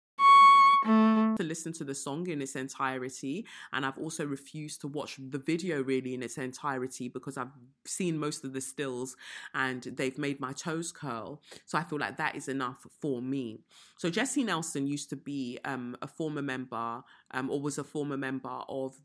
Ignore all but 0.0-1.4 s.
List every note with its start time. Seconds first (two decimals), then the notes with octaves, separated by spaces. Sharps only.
0.20 C#6
0.85 A3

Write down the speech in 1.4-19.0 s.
to listen to the song in its entirety, and I've also refused to watch the video really in its entirety because I've seen most of the stills and they've made my toes curl. So I feel like that is enough for me. So Jesy Nelson used to be um, a former member, um, or was a former member of